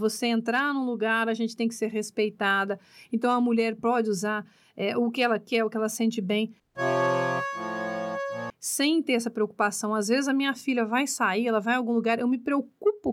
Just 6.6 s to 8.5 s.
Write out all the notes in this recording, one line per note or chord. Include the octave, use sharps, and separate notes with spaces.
C3 F3 C#5
A2 F3
A#2 F3